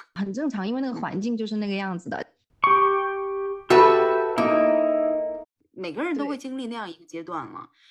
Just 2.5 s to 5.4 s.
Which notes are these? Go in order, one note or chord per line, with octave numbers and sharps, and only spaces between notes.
G4 C#6
F#4 G4 A4 B4 E5
A#3 D#4 E4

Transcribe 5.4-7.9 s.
每个人都会经历那样一个阶段了，